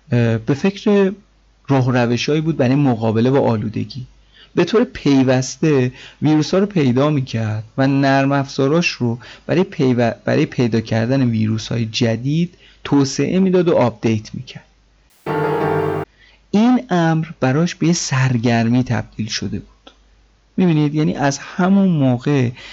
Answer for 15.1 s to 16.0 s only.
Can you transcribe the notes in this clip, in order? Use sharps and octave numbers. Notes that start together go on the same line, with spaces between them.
G1 G2 D#3 G4 A4
G#4 A#4
G1 G2 D#3 G4 A4